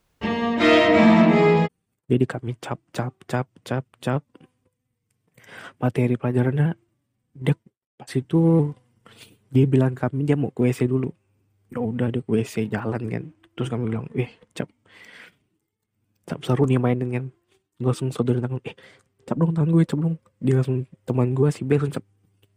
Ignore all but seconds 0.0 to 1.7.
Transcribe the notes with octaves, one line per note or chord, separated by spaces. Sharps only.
A#3
D#4 F4 A#4 D#5 E5
D#3 F3 A3 A#3 E4
E3 G#4